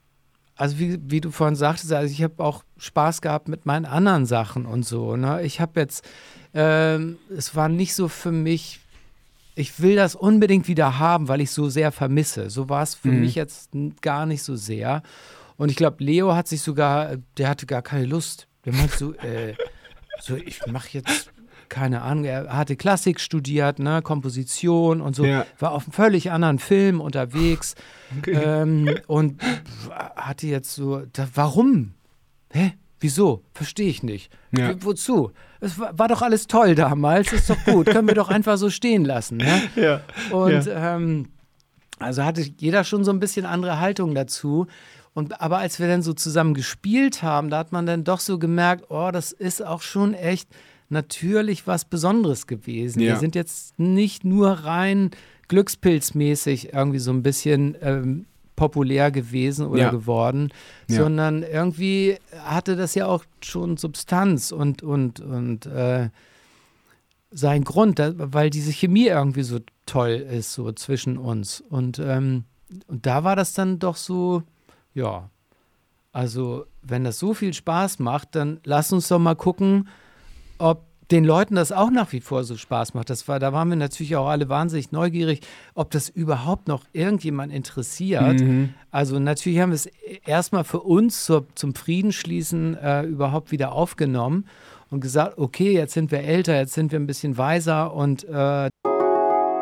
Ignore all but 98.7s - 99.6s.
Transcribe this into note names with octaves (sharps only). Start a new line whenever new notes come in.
F#3 C#4 E4 G#4
F#4
F#4
G#4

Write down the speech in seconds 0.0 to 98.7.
also wie, wie du vorhin sagtest, also ich habe auch Spaß gehabt mit meinen anderen Sachen und so. Ne? Ich habe jetzt, ähm, es war nicht so für mich, ich will das unbedingt wieder haben, weil ich so sehr vermisse. So war es für Mhm. mich jetzt gar nicht so sehr. Und ich glaube, Leo hat sich sogar, der hatte gar keine Lust. Der meinte so, äh, so ich mache jetzt keine Ahnung, er hatte Klassik studiert, ne, Komposition und so, Ja. war auf einem völlig anderen Film unterwegs Okay. ähm, und hatte jetzt so, da, warum? Hä? Wieso? Verstehe ich nicht. Ja. Wo- Wozu? Es war, war doch alles toll damals, ist doch gut, können wir doch einfach so stehen lassen. Ne? ja. Und ähm, also hatte jeder schon so ein bisschen andere Haltung dazu. Und aber als wir dann so zusammen gespielt haben, da hat man dann doch so gemerkt, oh, das ist auch schon echt natürlich was Besonderes gewesen. Ja. Wir sind jetzt nicht nur rein glückspilzmäßig irgendwie so ein bisschen ähm, populär gewesen oder Ja. geworden, Ja. sondern irgendwie hatte das ja auch schon Substanz und und und äh, sein Grund, da, weil diese Chemie irgendwie so toll ist, so zwischen uns. Und, ähm, und da war das dann doch so, ja, also wenn das so viel Spaß macht, dann lass uns doch mal gucken, ob den Leuten das auch nach wie vor so Spaß macht. Das war, da waren wir natürlich auch alle wahnsinnig neugierig, ob das überhaupt noch irgendjemand interessiert. Mhm. Also natürlich haben wir es erstmal für uns zur, zum Friedensschließen äh, überhaupt wieder aufgenommen und gesagt, okay, jetzt sind wir älter, jetzt sind wir ein bisschen weiser und äh,